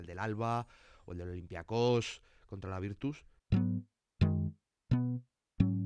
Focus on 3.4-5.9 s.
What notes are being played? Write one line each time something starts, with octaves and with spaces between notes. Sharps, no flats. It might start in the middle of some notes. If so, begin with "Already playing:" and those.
G#2 F#3 B3
F#2 D#3 G#3
B2 B3
G#2 F#3 C#4